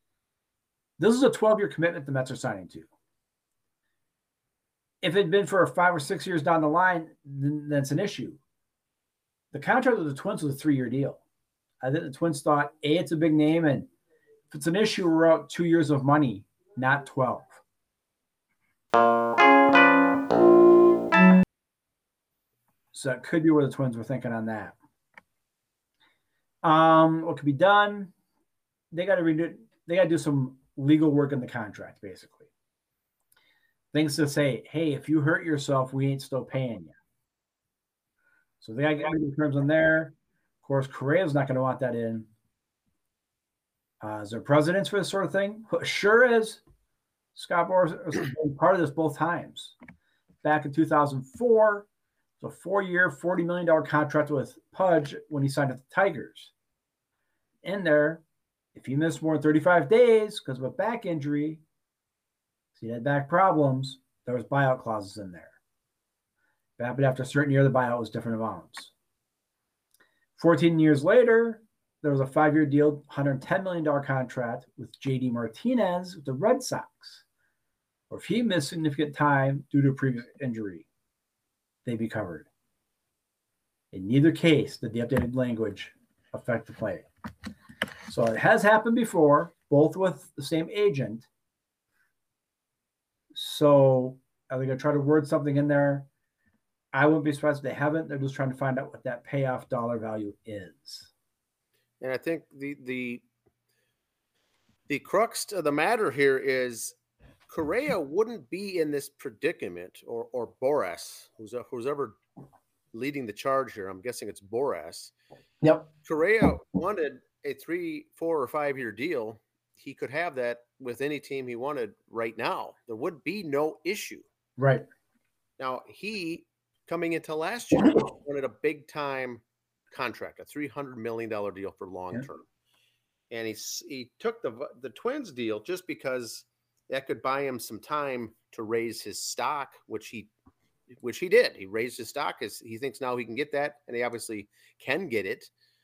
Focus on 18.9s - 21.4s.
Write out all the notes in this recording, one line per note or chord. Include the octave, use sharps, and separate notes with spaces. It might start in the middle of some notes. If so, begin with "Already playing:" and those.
A#2
C#4 F4 G#4 C#5
F3 B4 D5
A#1 F4
F#3 E4 A5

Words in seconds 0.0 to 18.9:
This is a 12 year commitment the Mets are signing to. If it had been for five or six years down the line, then that's an issue. The contract with the Twins was a three year deal. I think the Twins thought, A, it's a big name, and if it's an issue, we're out two years of money, not 12.